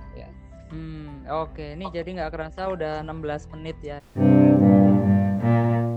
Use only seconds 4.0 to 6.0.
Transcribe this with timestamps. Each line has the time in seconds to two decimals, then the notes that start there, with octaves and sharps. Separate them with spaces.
4.17 G2 C3
4.58 G2 A#2
4.99 G2
5.40 A#2